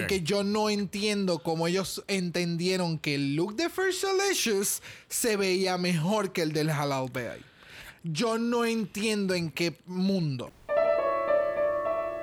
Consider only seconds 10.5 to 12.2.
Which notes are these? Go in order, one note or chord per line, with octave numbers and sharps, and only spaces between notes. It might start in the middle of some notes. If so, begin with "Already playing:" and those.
D5
E5
D5
C#5
D5
D5
E5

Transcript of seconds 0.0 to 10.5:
Porque yo no entiendo cómo ellos entendieron que el look de Fierce Delicious se veía mejor que el del Halal Bay. Yo no entiendo en qué mundo.